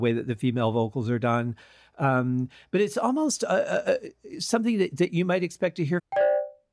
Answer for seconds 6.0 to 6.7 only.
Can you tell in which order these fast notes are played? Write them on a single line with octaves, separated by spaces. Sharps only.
G5 D5 C5